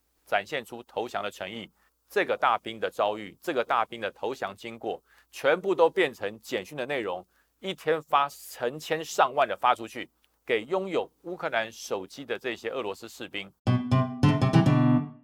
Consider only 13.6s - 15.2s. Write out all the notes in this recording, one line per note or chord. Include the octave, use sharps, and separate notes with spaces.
B2
C3
D3
C3
C3
C3 E3
B2 D3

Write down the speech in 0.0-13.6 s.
展现出投降的诚意。这个大兵的遭遇，这个大兵的投降经过，全部都变成简讯的内容，一天发成千上万的发出去，给拥有乌克兰手机的这些俄罗斯士兵。